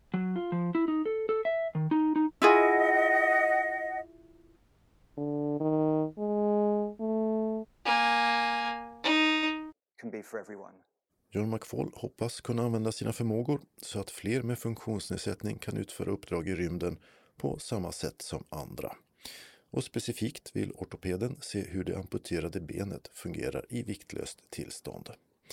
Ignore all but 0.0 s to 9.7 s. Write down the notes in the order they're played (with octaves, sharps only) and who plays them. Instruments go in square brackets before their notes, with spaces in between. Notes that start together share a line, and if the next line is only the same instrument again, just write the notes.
[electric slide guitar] F#3
F4
F3
E4
D#4
A4
A4
E5
D#3
D#4
D#4
[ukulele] E4 F4 G#4 [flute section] D#5 F#5
[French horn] D3
D#3
G#3
A3
[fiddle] A#3 G#5
D#4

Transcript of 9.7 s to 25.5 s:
can be for everyone. John McFall hoppas kunna använda sina förmågor så att fler med funktionsnedsättning kan utföra uppdrag i rymden på samma sätt som andra. Och specifikt vill ortopeden se hur det amputerade benet fungerar i viktlöst tillstånd.